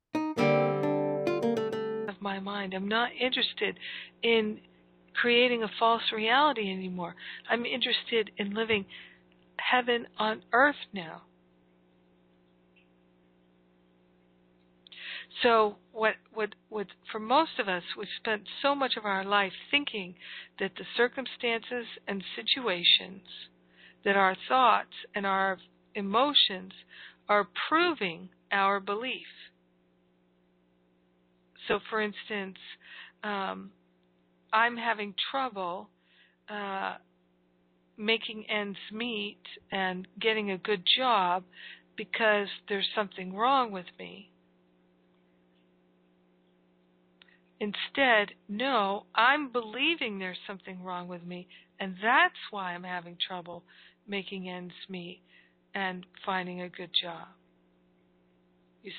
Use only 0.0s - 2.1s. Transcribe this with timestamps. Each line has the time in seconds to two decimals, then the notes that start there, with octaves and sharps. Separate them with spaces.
0.15 D#4
0.38 D3 G3 A#3 C4
0.83 D4
1.27 F4
1.43 A#3
1.57 A3
1.72 A3